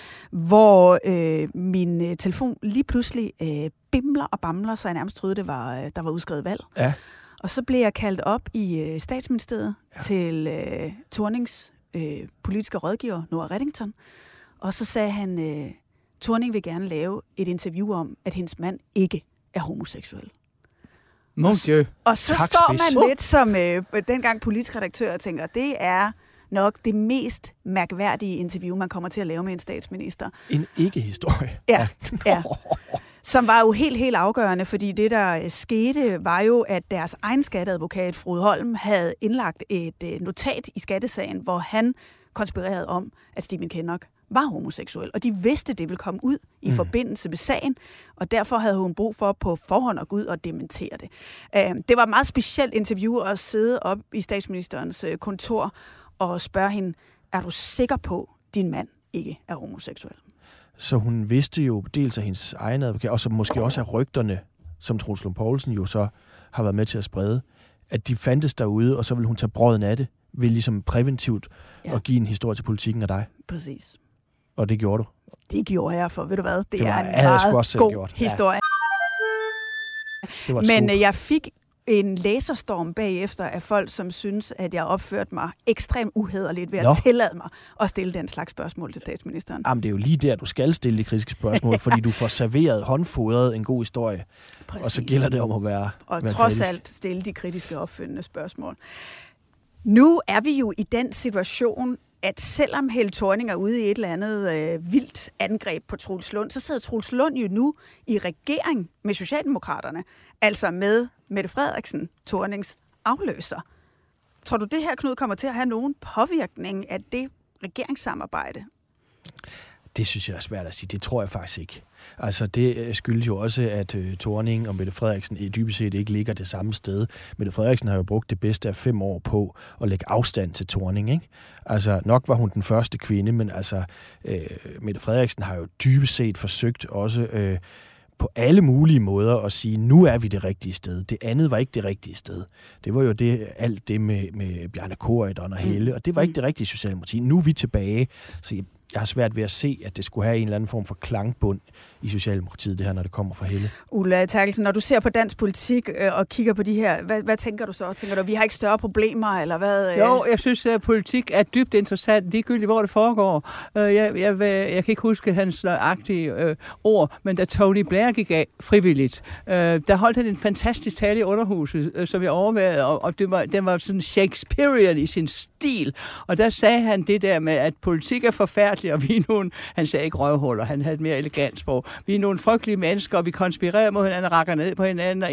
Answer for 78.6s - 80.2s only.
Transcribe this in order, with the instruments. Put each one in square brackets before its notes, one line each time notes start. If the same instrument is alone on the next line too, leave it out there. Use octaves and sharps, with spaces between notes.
[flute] D#6 [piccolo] G6
[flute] D6
A#5
G5
F5
A4
[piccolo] A6
A6